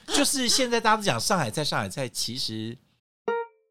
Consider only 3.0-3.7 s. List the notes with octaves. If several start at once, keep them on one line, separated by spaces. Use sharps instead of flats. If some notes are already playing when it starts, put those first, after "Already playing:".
A#4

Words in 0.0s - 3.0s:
就是现在大家都讲上海菜，上海菜其实